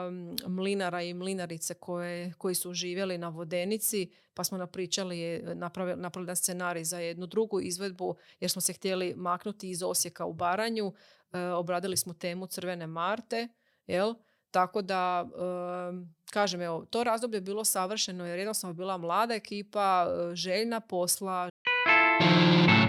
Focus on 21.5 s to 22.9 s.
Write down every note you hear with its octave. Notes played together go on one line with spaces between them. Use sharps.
B4
E4 F4 A4
D#3 F3
A2 C#3 F#3 A4